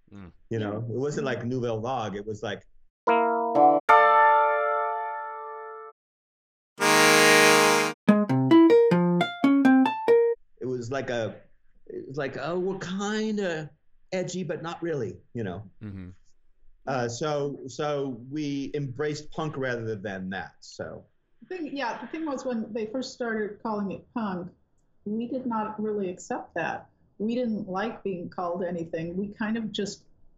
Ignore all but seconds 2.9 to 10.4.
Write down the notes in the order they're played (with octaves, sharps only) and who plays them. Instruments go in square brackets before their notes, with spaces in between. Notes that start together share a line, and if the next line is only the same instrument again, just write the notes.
[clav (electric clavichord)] A#3 E4 A#4
[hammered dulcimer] D3 E3
A4 D5 F5
[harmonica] D#3 G#3 A#3
[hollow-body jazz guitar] G#3
C3
E4
A#4
F3
F5
C#4
C4
A5
A#4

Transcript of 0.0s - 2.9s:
Mm. You know, it wasn't like Nouvelle Vague. It was like,